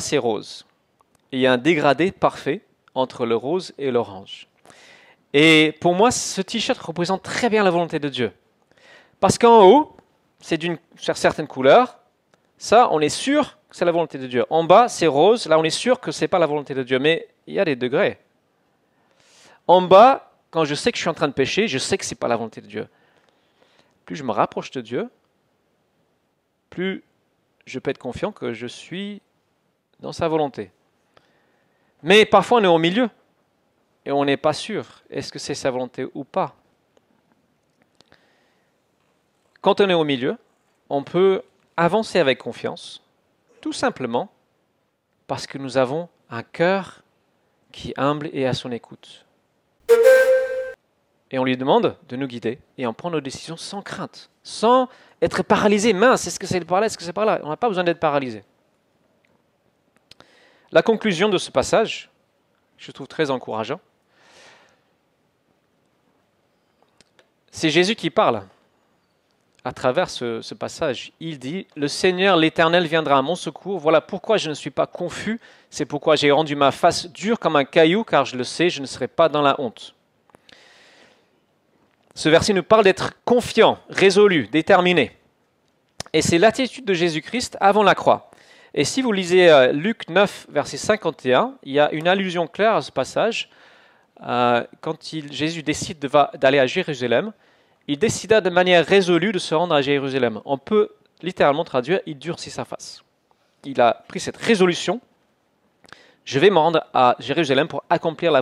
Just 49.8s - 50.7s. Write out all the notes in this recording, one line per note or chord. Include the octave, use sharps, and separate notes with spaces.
A#4
C5